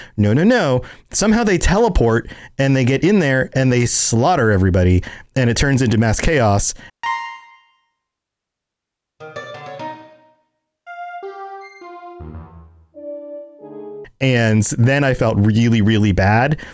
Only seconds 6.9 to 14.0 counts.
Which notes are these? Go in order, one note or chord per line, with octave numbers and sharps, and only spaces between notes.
A#5 C6
D#3
D5
D3
C#5
D#4
F5
G4
C7
F4
D#2
E2
D4 E4 D5
D3 A3 D#4 G#4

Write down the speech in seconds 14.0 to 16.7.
And then I felt really, really bad.